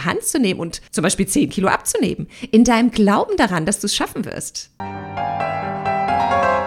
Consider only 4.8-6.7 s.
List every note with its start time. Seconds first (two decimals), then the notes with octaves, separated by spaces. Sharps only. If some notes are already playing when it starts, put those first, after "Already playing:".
Already playing: G2 G3 G5 A#5
4.94 G#1
5.17 G#1 F5 G#5
5.40 G#1 E5 G5
5.63 G3
5.85 G3 E5 G5
6.08 F2 F5 G#5
6.20 G5 A#5
6.31 G3 C#5 F5
6.43 C5 E5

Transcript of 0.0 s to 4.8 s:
Hand zu nehmen und zum Beispiel 10 Kilo abzunehmen, in deinem Glauben daran, dass du es schaffen wirst.